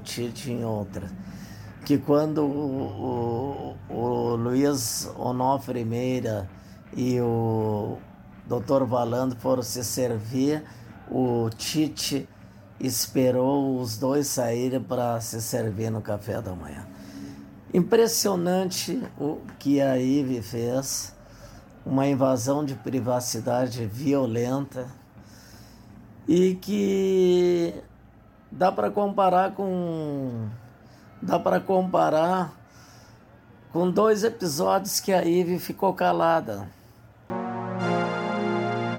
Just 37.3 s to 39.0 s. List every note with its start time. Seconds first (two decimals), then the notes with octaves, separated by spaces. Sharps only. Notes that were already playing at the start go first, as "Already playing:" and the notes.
Already playing: A#2 F#3
37.79 A#2 F3 G#3 F5